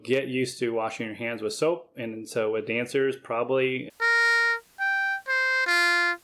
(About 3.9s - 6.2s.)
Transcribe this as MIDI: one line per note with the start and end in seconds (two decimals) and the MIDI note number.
4.01 4.55 70
4.80 5.16 79
5.28 5.62 72
5.67 6.11 65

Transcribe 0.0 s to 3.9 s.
get used to washing your hands with soap. And so with dancers, probably,